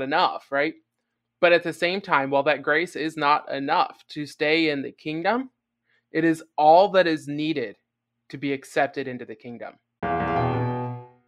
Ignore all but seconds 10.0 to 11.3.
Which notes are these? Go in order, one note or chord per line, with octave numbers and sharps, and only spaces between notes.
E2 F5
E2
F5
B2 G5
B2